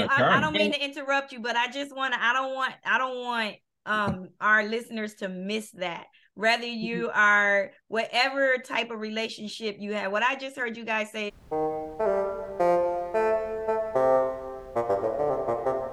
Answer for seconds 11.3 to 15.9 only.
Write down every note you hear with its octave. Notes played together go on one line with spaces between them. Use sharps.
D#3
A3
G3
F3
A3
A3
C3
A#2
G2
A2
D3
C3
A#2
C3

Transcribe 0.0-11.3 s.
a I, I journey. don't mean to interrupt you, but I just want to. I don't want. I don't want um our listeners to miss that. Whether mm-hmm. you are whatever type of relationship you have, what I just heard you guys say